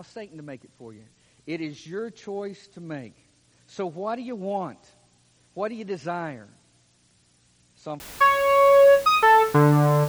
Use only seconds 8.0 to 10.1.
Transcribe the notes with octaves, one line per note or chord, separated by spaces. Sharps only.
C#5
D#6
A4
D3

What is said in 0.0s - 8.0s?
Satan to make it for you. It is your choice to make. So what do you want? What do you desire? Psalm